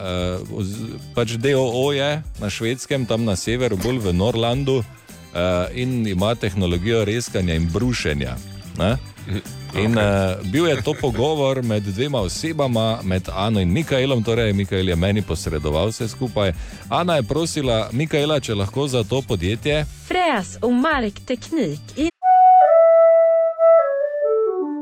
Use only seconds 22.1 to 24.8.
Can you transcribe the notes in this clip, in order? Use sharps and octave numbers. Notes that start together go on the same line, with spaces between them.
F#5
D5
E5
E5
C#5
D5
A4
F#4
D4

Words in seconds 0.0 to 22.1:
uh, pač DOO je na švedskem, tam na severu, bolj v Norlandu, uh, in ima tehnologijo reskanja in brušenja. Ne? In uh, bil je to pogovor med dvema osebama, med Ano in Mikaelom, torej Mikael je meni posredoval vse skupaj. Ana je prosila Mikaela, če lahko za to podjetje Fräs och markteknik i